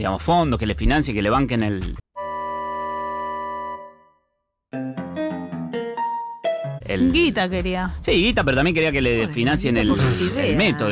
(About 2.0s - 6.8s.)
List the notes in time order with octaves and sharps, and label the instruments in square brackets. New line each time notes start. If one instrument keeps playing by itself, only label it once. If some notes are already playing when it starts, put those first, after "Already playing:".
[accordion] D#2 D5 B5
[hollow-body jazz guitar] C3
F2
D#4
F2
E2
A#3
A#5
E5
C#3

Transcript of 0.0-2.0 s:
digamos, fondos, que le financien, que le banquen el.